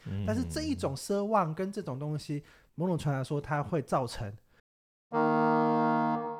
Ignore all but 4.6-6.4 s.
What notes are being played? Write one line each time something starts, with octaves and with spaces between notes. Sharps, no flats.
D#3 A#3